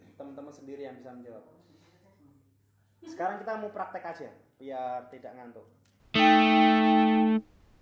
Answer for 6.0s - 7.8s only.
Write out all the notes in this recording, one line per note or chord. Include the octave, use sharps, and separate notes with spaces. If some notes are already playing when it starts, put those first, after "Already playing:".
A3 D#4 G5